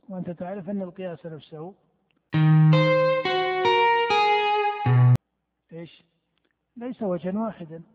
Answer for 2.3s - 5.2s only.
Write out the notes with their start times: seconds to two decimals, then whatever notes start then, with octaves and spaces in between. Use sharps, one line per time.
2.34 D#3
2.73 C5
3.25 F#4
3.65 A#4
4.10 G#4
4.86 B2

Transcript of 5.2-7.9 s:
إيش؟ ليس وجها واحدا.